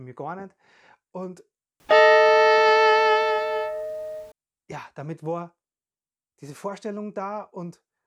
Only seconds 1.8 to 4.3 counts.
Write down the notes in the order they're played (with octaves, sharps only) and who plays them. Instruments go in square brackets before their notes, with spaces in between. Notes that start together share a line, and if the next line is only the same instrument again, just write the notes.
[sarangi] A4 [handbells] D#5